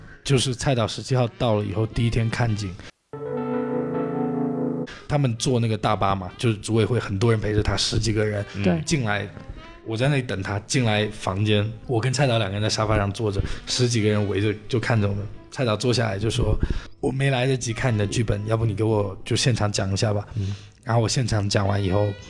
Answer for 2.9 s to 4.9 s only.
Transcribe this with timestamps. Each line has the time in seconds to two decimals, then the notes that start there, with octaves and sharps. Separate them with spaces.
3.13 C#3 A4
3.26 B4
3.33 B3 A4
3.53 C#3 B4
3.74 E3
3.94 C#3 A4
4.14 B3
4.34 C#3
4.54 E3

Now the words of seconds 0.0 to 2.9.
就是蔡导十七号到了以后，第一天看景，